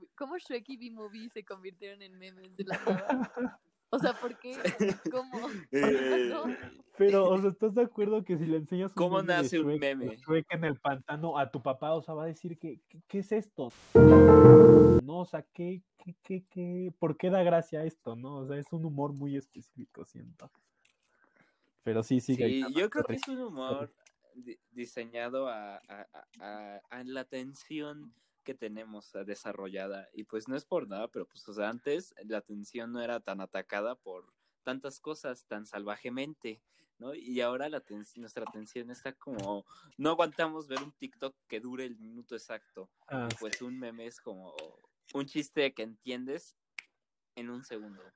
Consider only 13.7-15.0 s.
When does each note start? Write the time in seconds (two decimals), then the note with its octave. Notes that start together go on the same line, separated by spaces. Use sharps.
13.95 F1 F2 D#3 G3 A#3 A#4
14.11 C5
14.28 A4
14.43 F1 F2 D#3 G3 A#3 A#4
14.59 A4
14.76 A4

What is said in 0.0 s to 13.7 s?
cómo Shrek y B-Movie se convirtieron en memes de la nada. O sea, ¿por qué? ¿Cómo? Eh, pero, o sea, ¿estás de acuerdo que si le enseñas un ¿Cómo meme nace un meme? en el pantano a tu papá, o sea, va a decir que, ¿qué es esto,